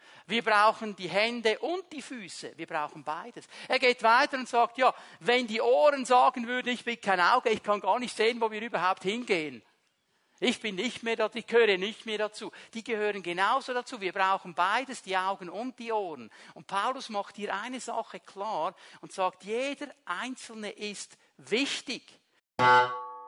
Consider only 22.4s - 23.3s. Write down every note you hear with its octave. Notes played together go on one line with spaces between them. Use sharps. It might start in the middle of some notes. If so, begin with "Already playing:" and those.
B2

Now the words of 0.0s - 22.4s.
Wir brauchen die Hände und die Füße. Wir brauchen beides. Er geht weiter und sagt, ja, wenn die Ohren sagen würden, ich bin kein Auge, ich kann gar nicht sehen, wo wir überhaupt hingehen. Ich bin nicht mehr dazu, ich gehöre nicht mehr dazu. Die gehören genauso dazu. Wir brauchen beides, die Augen und die Ohren. Und Paulus macht hier eine Sache klar und sagt, jeder Einzelne ist wichtig.